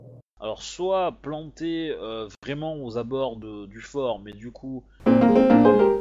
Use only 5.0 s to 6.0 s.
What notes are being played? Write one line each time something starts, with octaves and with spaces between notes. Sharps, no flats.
A#2 C4
A#3
G#3
C4
A#2 A#3 D4
G#4 C5
G#3
G4 A#4